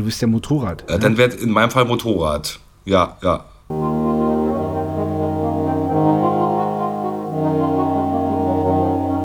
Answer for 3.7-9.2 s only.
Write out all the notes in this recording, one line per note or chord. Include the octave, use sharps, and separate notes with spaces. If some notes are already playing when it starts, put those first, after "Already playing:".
Already playing: D#2 D#3
F4
F4
F4
D#4
C4
F#2 D#3 C#4
C4
G#3
G#3
A#3
C4
G#2 D#3 C4
D#4
F4
F4
F#4
F4
F#4
F#2 D#3
D#4
F4
F#4
G#3
A#3
G#3
F#3
F#2 D#3 F#3
F3
F#3
C#4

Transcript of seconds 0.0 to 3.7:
du bist ja Motorrad. Äh, Dann wird in meinem Fall Motorrad. Ja, ja.